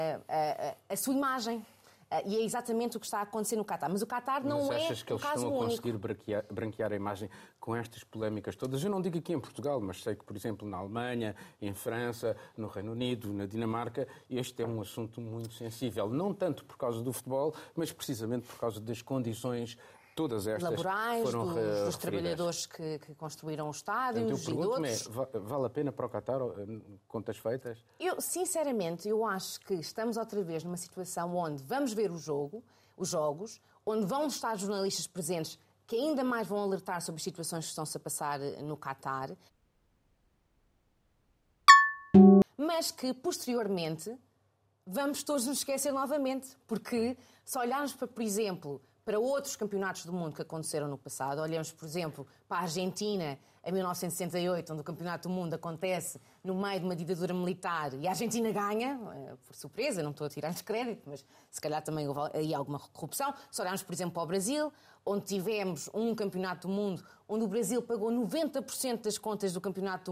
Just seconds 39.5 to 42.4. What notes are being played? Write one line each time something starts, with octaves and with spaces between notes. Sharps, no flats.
C#6 A6
G3 F#4